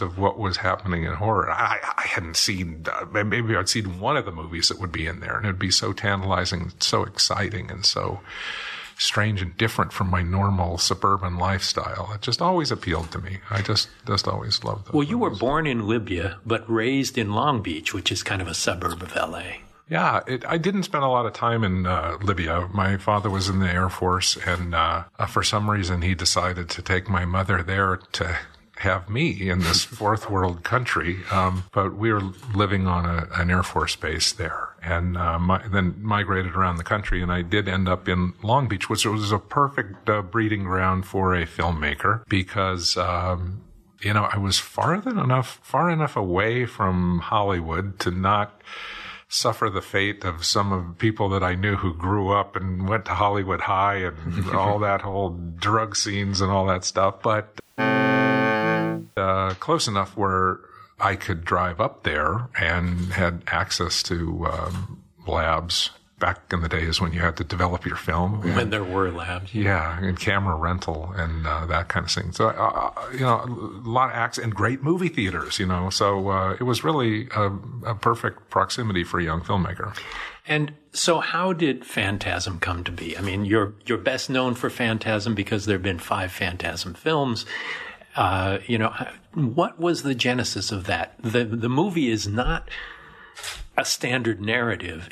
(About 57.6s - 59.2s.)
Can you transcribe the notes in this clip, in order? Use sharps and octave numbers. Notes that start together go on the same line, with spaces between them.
A2 C3
E3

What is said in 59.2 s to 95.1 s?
uh, close enough where I could drive up there and had access to um, labs back in the days when you had to develop your film. When And- there were labs. yeah, and camera rental and uh, that kind of thing. So, uh, uh, you know, a lot of acts and great movie theaters, you know. So uh, it was really a, a perfect proximity for a young filmmaker. And so, how did Phantasm come to be? I mean, you're you're best known for Phantasm because there have been five Phantasm films. Uh, you know, what was the genesis of that? The the movie is not a standard narrative.